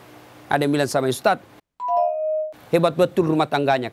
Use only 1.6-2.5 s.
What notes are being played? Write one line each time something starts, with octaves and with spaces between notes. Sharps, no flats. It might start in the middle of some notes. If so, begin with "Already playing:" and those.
B5
F5
D#5